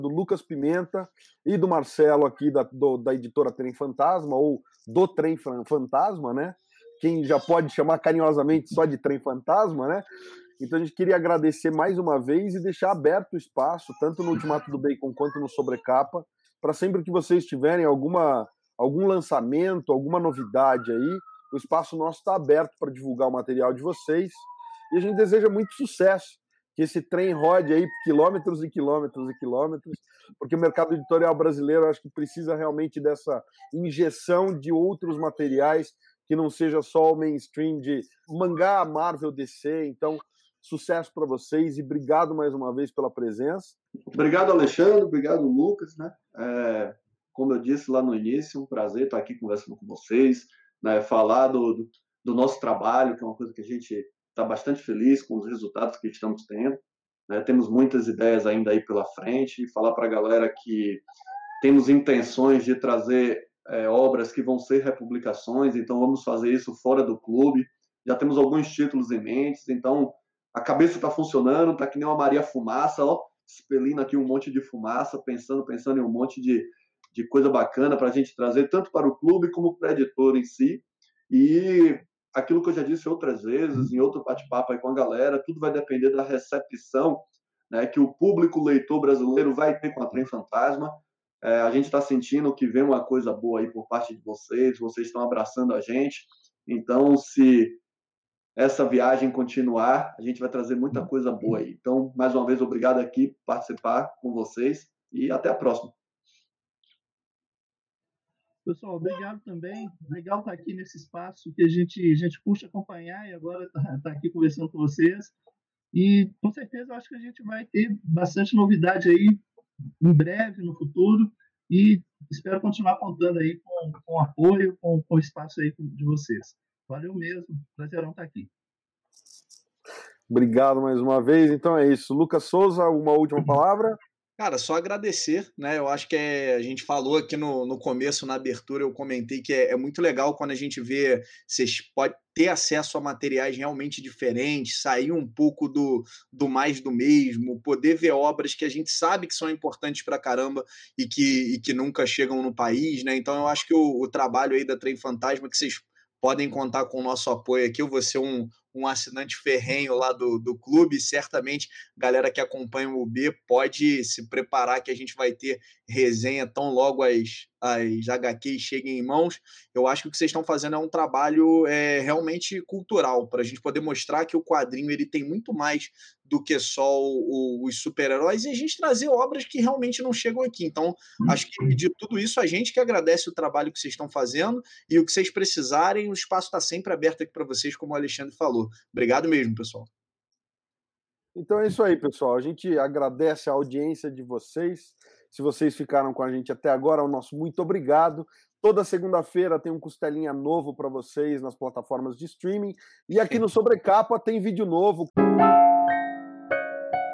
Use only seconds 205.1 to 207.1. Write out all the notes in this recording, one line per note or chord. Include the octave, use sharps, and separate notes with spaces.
G3 C#4 E4 G#4 E5
F5 F#5 A5 C6 D#6 E6
G6 A#6 C#7
C#5 D#5 F#6 G6 C#7
F#5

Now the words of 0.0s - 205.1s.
do Lucas Pimenta e do Marcelo aqui da, do, da editora Trem Fantasma, ou do Trem Fantasma, né? Quem já pode chamar carinhosamente só de trem fantasma, né? Então a gente queria agradecer mais uma vez e deixar aberto o espaço, tanto no Ultimato do Bacon quanto no Sobrecapa, para sempre que vocês tiverem alguma, algum lançamento, alguma novidade aí, o espaço nosso está aberto para divulgar o material de vocês. E a gente deseja muito sucesso, que esse trem rode aí quilômetros e quilômetros e quilômetros, porque o mercado editorial brasileiro acho que precisa realmente dessa injeção de outros materiais que não seja só o mainstream de mangá, Marvel, DC. Então, sucesso para vocês e obrigado mais uma vez pela presença. Obrigado, Alexandre. Obrigado, Lucas. Né? É, como eu disse lá no início, um prazer estar aqui conversando com vocês, né, falar do, do, do nosso trabalho, que é uma coisa que a gente está bastante feliz com os resultados que estamos tendo. Né? Temos muitas ideias ainda aí pela frente e falar para a galera que temos intenções de trazer é, obras que vão ser republicações, então vamos fazer isso fora do clube. Já temos alguns títulos em mente, então a cabeça está funcionando, está que nem uma Maria Fumaça, ó, expelindo aqui um monte de fumaça, pensando, pensando em um monte de, de coisa bacana para a gente trazer, tanto para o clube como para a editora em si. E aquilo que eu já disse outras vezes, em outro bate-papo aí com a galera, tudo vai depender da recepção né, que o público leitor brasileiro vai ter com a Trem Fantasma. É, a gente está sentindo que vem uma coisa boa aí por parte de vocês, vocês estão abraçando a gente. Então, se essa viagem continuar, a gente vai trazer muita coisa boa aí. Então, mais uma vez, obrigado aqui por participar com vocês e até a próxima. Pessoal, obrigado também. Legal estar aqui nesse espaço que a gente, a gente curte acompanhar e agora está tá aqui conversando com vocês. E com certeza eu acho que a gente vai ter bastante novidade aí em breve, no futuro, e espero continuar contando aí com, com apoio, com, com espaço aí de vocês. Valeu mesmo, prazerão estar aqui. Obrigado mais uma vez. Então é isso. Lucas Souza, uma última palavra? Cara, só agradecer, né? Eu acho que é, a gente falou aqui no, no começo, na abertura, eu comentei que é, é muito legal quando a gente vê, vocês pode ter acesso a materiais realmente diferentes, sair um pouco do, do mais do mesmo, poder ver obras que a gente sabe que são importantes pra caramba e que, e que nunca chegam no país, né? Então eu acho que o, o trabalho aí da Trem Fantasma, que vocês podem contar com o nosso apoio aqui. Eu vou ser um, um assinante ferrenho lá do, do clube. Certamente, galera que acompanha o UB pode se preparar que a gente vai ter resenha tão logo as, as HQs cheguem em mãos. Eu acho que o que vocês estão fazendo é um trabalho é, realmente cultural, para a gente poder mostrar que o quadrinho ele tem muito mais do que só o, os super-heróis e a gente trazer obras que realmente não chegam aqui. Então, acho que de tudo isso, a gente que agradece o trabalho que vocês estão fazendo e o que vocês precisarem, o espaço está sempre aberto aqui para vocês, como o Alexandre falou. Obrigado mesmo, pessoal. Então é isso aí, pessoal. A gente agradece a audiência de vocês. Se vocês ficaram com a gente até agora, o nosso muito obrigado. Toda segunda-feira tem um costelinha novo para vocês nas plataformas de streaming. E aqui no Sobrecapa tem vídeo novo